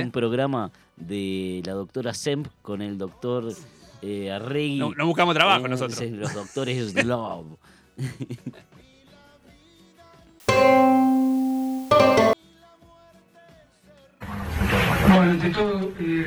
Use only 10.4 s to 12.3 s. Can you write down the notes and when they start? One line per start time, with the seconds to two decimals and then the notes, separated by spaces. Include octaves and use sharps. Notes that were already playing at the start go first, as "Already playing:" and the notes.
10.49 C4
11.91 D4
12.00 C4
12.17 A3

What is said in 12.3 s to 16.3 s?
Bueno, ante todo, eh,